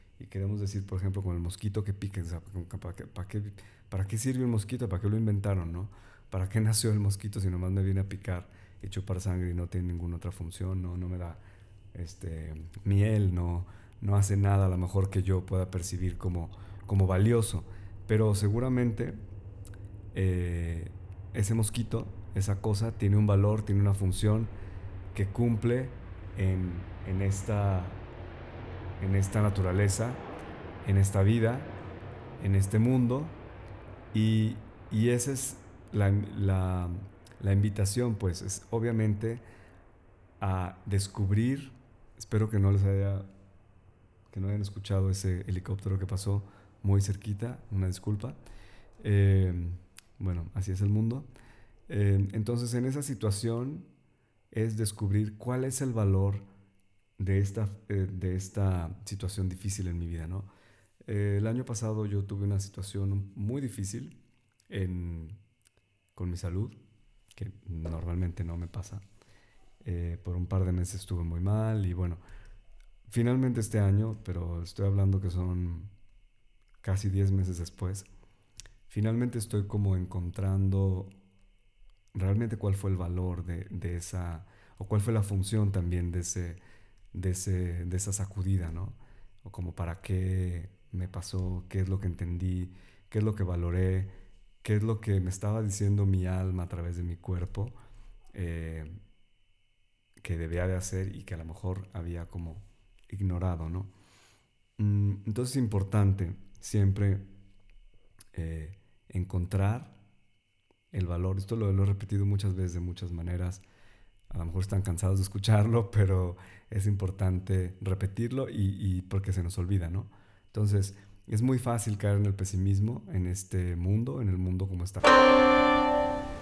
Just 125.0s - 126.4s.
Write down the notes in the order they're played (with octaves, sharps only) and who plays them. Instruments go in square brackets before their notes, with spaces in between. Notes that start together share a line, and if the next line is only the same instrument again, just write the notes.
[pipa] F#3 C4 [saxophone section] D4 D5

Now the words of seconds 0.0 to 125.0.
y queremos decir, por ejemplo, con el mosquito que pique, ¿para qué, para, qué, ¿para qué sirve un mosquito? ¿Para qué lo inventaron? ¿no? ¿Para qué nació el mosquito si nomás me viene a picar y chupar sangre y no tiene ninguna otra función? No, no me da este, miel, no, no hace nada a lo mejor que yo pueda percibir como, como valioso. Pero seguramente eh, ese mosquito, esa cosa, tiene un valor, tiene una función que cumple en, en esta en esta naturaleza, en esta vida, en este mundo. Y, esa es la, la, invitación, pues, es obviamente a descubrir, espero que no les haya, que no hayan escuchado ese helicóptero que pasó muy cerquita, una disculpa. Eh, bueno, así es el mundo. Eh, entonces, en esa situación es descubrir cuál es el valor de esta, eh, de esta situación difícil en mi vida, ¿no? el año pasado yo tuve una situación muy difícil con mi salud, que normalmente no me pasa. por un par de meses estuve muy mal y bueno, finalmente este año, pero estoy hablando que son casi 10 meses después, finalmente estoy como encontrando realmente cuál fue el valor de, esa, o cuál fue la función también de, ese, de, ese, de esa sacudida, ¿no? O como para qué me pasó, qué es lo que entendí, qué es lo que valoré, qué es lo que me estaba diciendo mi alma a través de mi cuerpo eh, que debía de hacer y que a lo mejor había como ignorado, ¿no? Mm, entonces es importante siempre eh, encontrar el valor. Esto lo, he repetido muchas veces de muchas maneras. A lo mejor están cansados de escucharlo, pero es importante repetirlo y, porque se nos olvida, ¿no? Entonces, es muy fácil caer en el pesimismo en este mundo, en el mundo como está